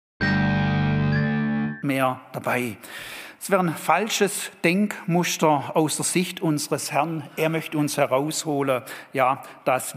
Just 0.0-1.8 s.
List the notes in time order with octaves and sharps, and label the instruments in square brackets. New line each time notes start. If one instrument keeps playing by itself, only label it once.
[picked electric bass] G1 D3 G3 [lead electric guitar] D2 [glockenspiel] G6 A#6
[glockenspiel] G#6 A6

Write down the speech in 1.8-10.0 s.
mehr dabei. Es wäre ein falsches Denkmuster aus der Sicht unseres Herrn. Er möchte uns herausholen, ja, dass